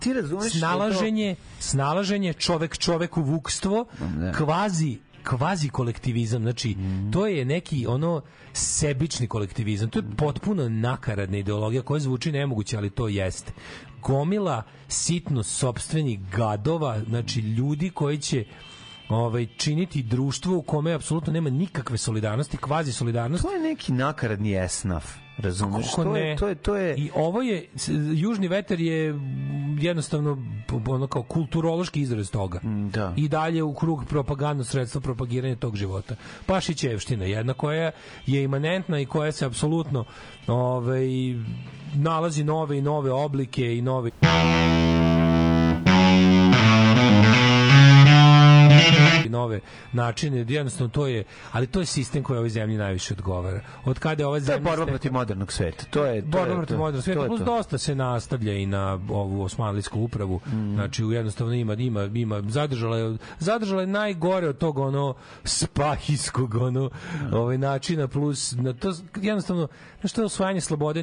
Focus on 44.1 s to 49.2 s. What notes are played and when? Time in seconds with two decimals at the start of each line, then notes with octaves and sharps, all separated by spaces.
44.23 E2
45.86 F#2
46.52 B2
46.59 A2
46.95 B2
47.09 G#2
47.21 A2
47.33 B2
47.69 C#3
48.05 D3
48.70 D3
48.78 E3
48.92 E3
48.97 D3
49.06 E3